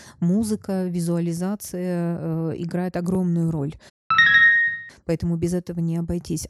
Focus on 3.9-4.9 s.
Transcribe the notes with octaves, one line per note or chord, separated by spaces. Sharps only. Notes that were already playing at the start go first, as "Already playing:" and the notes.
E6
A#6
G#6
A#6